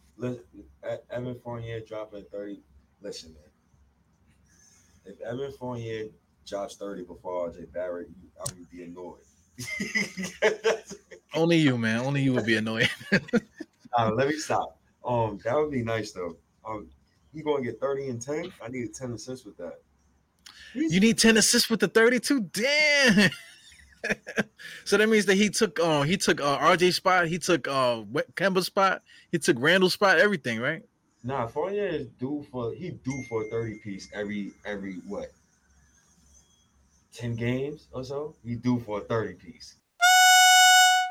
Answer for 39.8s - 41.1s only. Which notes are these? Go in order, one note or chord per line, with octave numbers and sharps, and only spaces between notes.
F#5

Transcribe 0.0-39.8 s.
Listen, Evan Fournier dropping thirty. Listen, man. If Evan Fournier Josh 30 before RJ Barrett, I would be annoyed. Only you, man. Only you would be annoyed. uh, let me stop. Um, that would be nice though. Um, you gonna get 30 and 10? I need 10 assists with that. You need 10 assists with the 32? Damn. so that means that he took uh he took uh RJ spot, he took uh Kemba spot, he took Randle spot, everything, right? Nah, Fournier is due for he due for a 30 piece every every what 10 games or so, he due for a 30 piece.